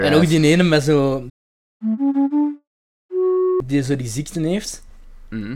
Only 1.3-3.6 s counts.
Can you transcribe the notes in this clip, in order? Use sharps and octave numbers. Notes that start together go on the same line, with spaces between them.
A3
C#4
C#4
D4
F#4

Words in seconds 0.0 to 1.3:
En ass. ook die ene met zo,